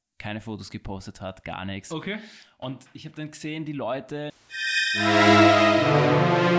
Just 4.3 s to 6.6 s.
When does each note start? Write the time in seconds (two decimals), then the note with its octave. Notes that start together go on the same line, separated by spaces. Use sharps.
4.49 G6 A6 A#6 D#7
4.93 G#2 E4 E5 F5 A#6
5.36 D#5
5.74 B2 D3
6.05 F3